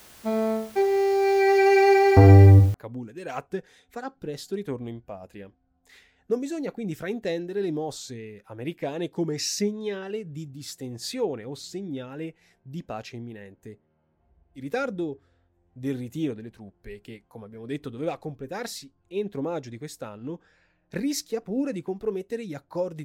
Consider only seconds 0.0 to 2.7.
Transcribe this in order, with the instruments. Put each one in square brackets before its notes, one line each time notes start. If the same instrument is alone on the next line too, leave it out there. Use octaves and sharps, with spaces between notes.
[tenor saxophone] A3
G4
[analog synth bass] G2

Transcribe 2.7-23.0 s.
Kabul ed Herat, farà presto ritorno in patria. Non bisogna quindi fraintendere le mosse americane come segnale di distensione o segnale di pace imminente. Il ritardo del ritiro delle truppe, che come abbiamo detto doveva completarsi entro maggio di quest'anno, rischia pure di compromettere gli accordi